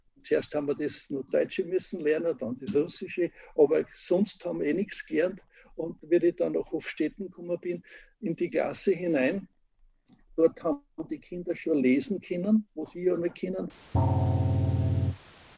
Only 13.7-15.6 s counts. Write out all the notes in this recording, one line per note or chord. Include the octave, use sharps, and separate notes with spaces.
F#2 A2 C3